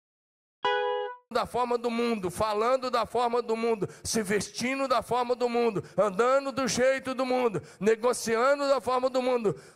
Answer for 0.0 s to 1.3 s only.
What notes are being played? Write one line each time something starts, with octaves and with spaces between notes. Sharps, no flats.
G#4 B4